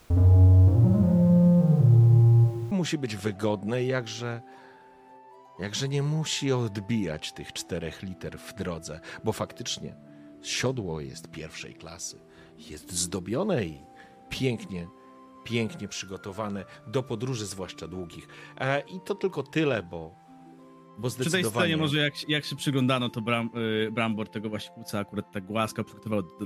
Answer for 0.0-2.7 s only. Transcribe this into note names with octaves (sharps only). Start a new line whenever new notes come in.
F2
F#2
G#2
A#2
F#3
G#3
F3
D#3
D3
A#2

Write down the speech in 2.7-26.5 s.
musi być wygodne, jakże... Jakże nie musi odbijać tych czterech liter w drodze, bo faktycznie siodło jest pierwszej klasy. Jest zdobione i pięknie pięknie przygotowane do podróży, zwłaszcza długich. E, I to tylko tyle, bo, bo zdecydowanie... Przy tej scenie może jak, jak się przyglądano, to Bram, y, Brambor tego właśnie kłóca akurat tak łaska przygotował do